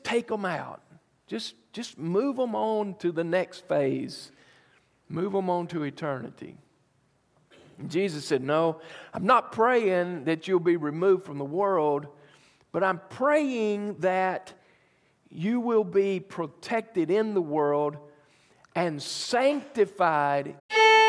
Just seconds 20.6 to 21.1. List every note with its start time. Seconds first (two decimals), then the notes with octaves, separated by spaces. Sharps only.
20.72 A4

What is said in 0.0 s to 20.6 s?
take them out. Just, just move them on to the next phase, move them on to eternity. Jesus said, No, I'm not praying that you'll be removed from the world, but I'm praying that you will be protected in the world and sanctified